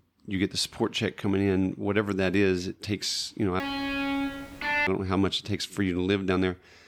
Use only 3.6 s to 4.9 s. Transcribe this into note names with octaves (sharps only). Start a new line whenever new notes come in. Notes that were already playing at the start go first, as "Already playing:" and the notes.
Already playing: C#4
D4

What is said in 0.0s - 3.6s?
you get the support check coming in, whatever that is, it takes, you know, I